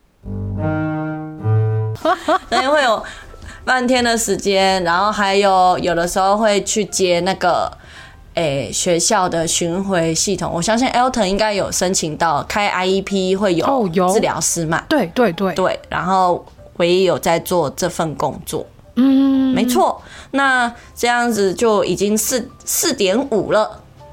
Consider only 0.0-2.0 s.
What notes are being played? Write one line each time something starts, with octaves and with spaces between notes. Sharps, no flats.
G1
D#3
A2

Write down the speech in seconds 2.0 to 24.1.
所以会有半天的时间，然后还有有的时候会去接那个。诶、欸，学校的巡回系统，我相信 Elton 应该有申请到开 IEP 会有治疗师嘛？对对对对，然后我也有在做这份工作，嗯，没错。那这样子就已经四四点五了，